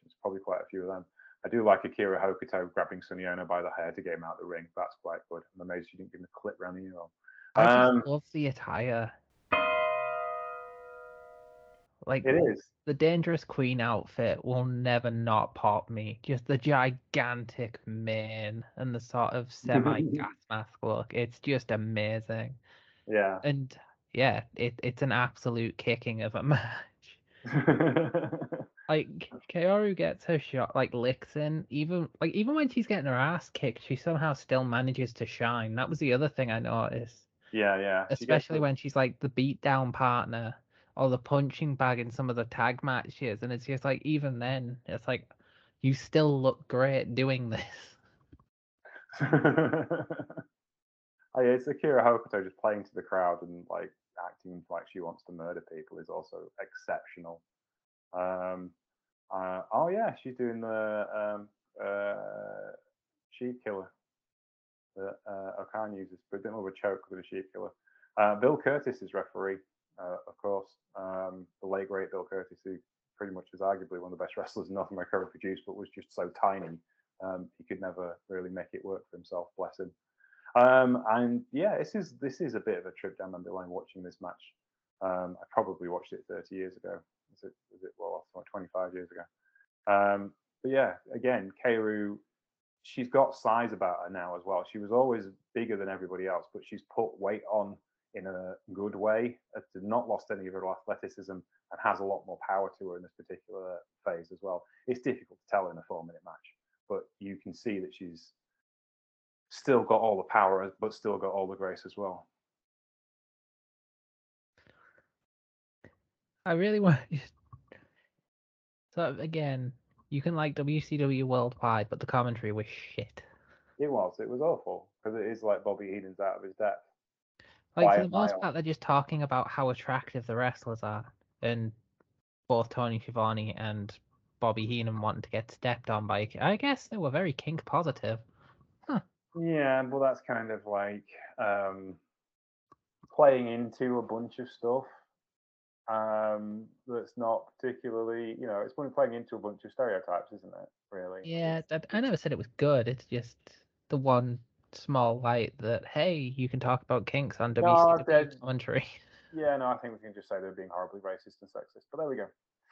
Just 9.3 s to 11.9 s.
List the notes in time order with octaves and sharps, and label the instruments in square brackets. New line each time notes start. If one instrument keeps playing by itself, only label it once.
[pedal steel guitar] B4 D#5 F5 C6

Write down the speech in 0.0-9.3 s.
It's probably quite a few of them. I do like Akira Hokuto grabbing Sonny by the hair to get him out of the ring. That's quite good. I'm amazed she didn't give him a clip around the ear. I just Um, love the attire.